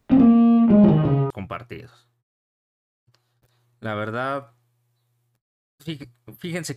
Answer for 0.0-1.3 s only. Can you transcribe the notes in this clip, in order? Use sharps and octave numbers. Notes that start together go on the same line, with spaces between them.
C4
A#3
G#3
F3
D#3
C#3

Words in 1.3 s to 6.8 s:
compartidos. La verdad, fíjense